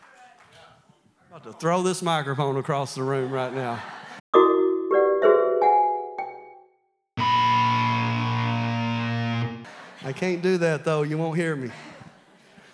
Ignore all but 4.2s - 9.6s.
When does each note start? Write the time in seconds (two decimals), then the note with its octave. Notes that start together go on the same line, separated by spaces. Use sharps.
4.34 E4 F#4 A#4 D#5 D6 D#6
4.91 G4 B4 D5 F#5
5.22 F#4 G#4 B4 C5 E5
5.62 F#5 G#5
6.18 G5
7.18 A#2 B5